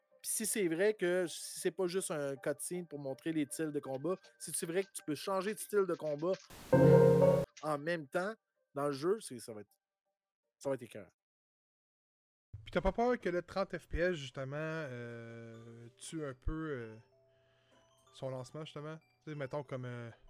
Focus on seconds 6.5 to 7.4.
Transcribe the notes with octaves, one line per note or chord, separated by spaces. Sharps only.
F2 C#3 E3 C5
A#4
C5
C#5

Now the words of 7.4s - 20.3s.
en même temps dans le jeu, c'est, ça va être ça va être écœurant. Puis t'as pas peur que le 30 FPS, justement, euh, tue un peu euh, son lancement, justement? Tu sais, mettons comme, euh,